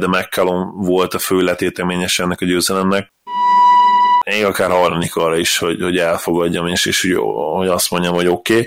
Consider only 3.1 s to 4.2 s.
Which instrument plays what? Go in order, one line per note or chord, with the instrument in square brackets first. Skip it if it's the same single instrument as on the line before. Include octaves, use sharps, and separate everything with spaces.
[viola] B5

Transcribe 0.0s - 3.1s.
de McCallum volt a fő letéteményes ennek a győzelemnek.